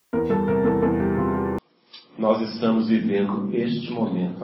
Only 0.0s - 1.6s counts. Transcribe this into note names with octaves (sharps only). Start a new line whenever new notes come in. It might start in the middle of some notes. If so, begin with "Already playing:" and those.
E2 A#4
G3 A4
C3 A#4
E2 A4
E2 A4
G3 G4
C3 F4
G4